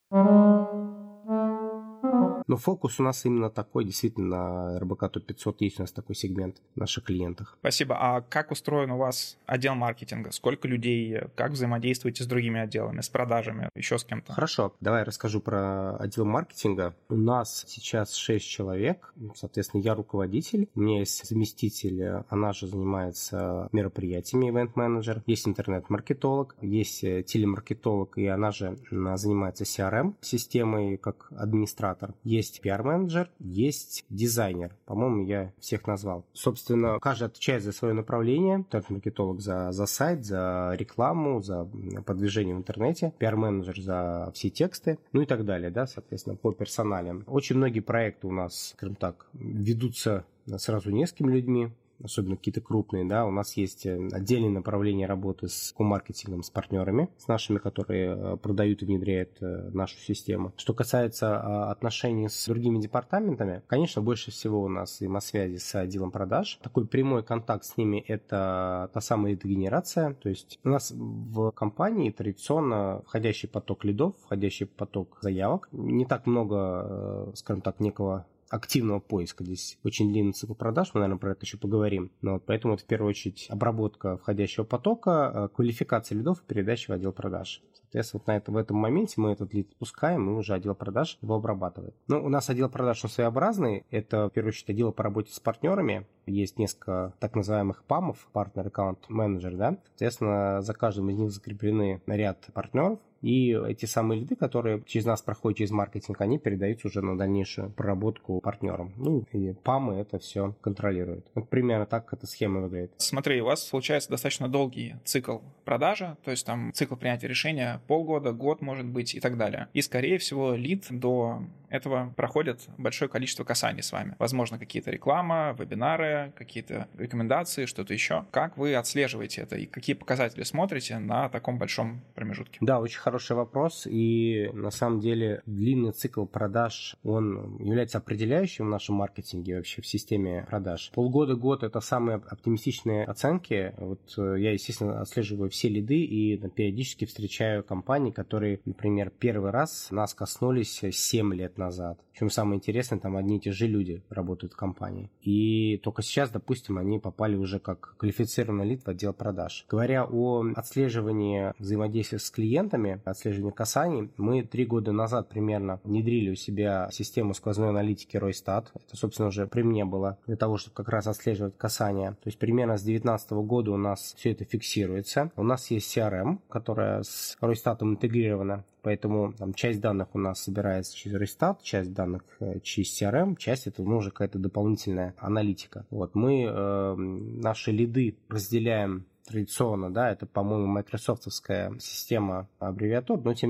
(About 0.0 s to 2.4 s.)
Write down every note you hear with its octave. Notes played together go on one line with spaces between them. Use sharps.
G3
G#3
A3
C4
B3
F#3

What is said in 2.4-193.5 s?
Но фокус у нас именно такой, действительно, на РБК ТОП-500 есть у нас такой сегмент в наших клиентах. Спасибо. А как устроен у вас отдел маркетинга? Сколько людей? Как взаимодействуете с другими отделами? С продажами? Продажами, еще с кем-то? Хорошо, давай расскажу про отдел маркетинга. У нас сейчас 6 человек, соответственно, я руководитель, у меня есть заместитель, она же занимается мероприятиями, ивент-менеджер, есть интернет-маркетолог, есть телемаркетолог, и она же занимается CRM-системой как администратор, есть пиар-менеджер, есть дизайнер, по-моему, я всех назвал. Собственно, каждый отвечает за свое направление, интернет-маркетолог за, за сайт, за рекламу, за продвижение в интернете, пиар-менеджер за все тексты, ну и так далее, да, соответственно, по персоналям. Очень многие проекты у нас, скажем так, ведутся сразу несколькими людьми, особенно какие-то крупные, да, у нас есть э, отдельное направление работы с маркетингом, с партнерами, с нашими, которые э, продают и внедряют э, нашу систему. Что касается а, отношений с другими департаментами, конечно, больше всего у нас взаимосвязи с отделом продаж. Такой прямой контакт с ними– это та самая лид-генерация, то есть у нас в компании традиционно входящий поток лидов, входящий поток заявок. Не так много, скажем так, некого активного поиска. Здесь очень длинный цикл продаж, мы, наверное, про это еще поговорим. Но вот поэтому это в первую очередь обработка входящего потока, э, квалификация лидов и передача в отдел продаж. Соответственно, вот на это, в этом моменте мы этот лид пускаем, и уже отдел продаж его обрабатывает. Ну, у нас отдел продаж, он своеобразный. Это, в первую очередь, отдел по работе с партнерами. Есть несколько так называемых ПАМов, партнер аккаунт менеджер, да. Соответственно, за каждым из них закреплены ряд партнеров, и эти самые лиды, которые через нас проходят через маркетинг, они передаются уже на дальнейшую проработку партнерам. Ну, и ПАМы это все контролируют. Вот примерно так эта схема выглядит. Смотри, у вас получается достаточно долгий цикл продажи, то есть там цикл принятия решения полгода, год, может быть, и так далее. И, скорее всего, лид до этого проходит большое количество касаний с вами. Возможно, какие-то реклама, вебинары, какие-то рекомендации, что-то еще. Как вы отслеживаете это и какие показатели смотрите на таком большом промежутке? Да, очень хороший вопрос. И на самом деле длинный цикл продаж, он является определяющим в нашем маркетинге, вообще в системе продаж. Полгода-год– это самые оптимистичные оценки. Вот э, я, естественно, отслеживаю все лиды и периодически встречаю компании, которые, например, первый раз нас коснулись 7 лет назад. Причем самое интересное, там одни и те же люди работают в компании. И только сейчас, допустим, они попали уже как квалифицированный лид в отдел продаж. Говоря о отслеживании взаимодействия с клиентами, отслеживании касаний, мы три года назад примерно внедрили у себя систему сквозной аналитики Ройстат. Это, собственно, уже при мне было для того, чтобы как раз отслеживать касания. То есть примерно с 2019 года у нас все это фиксируется. У нас есть CRM, которая с Ройстатом интегрирована. Поэтому там, часть данных у нас собирается через Рестат, часть данных э, через CRM, часть это ну, уже какая-то дополнительная аналитика. Вот мы э, наши лиды разделяем традиционно, да, это, по-моему, майкрософтовская система аббревиатур, но тем